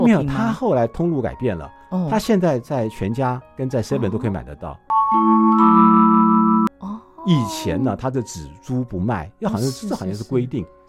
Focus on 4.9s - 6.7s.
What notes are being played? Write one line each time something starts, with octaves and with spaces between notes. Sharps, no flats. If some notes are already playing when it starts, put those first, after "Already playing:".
Already playing: A5 C#6
A3 E4
E6
F#3 A3 E4 B5 D6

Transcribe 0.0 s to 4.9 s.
没有，他后来通路改变了，他现在在全家跟在 seven 都可以买得到。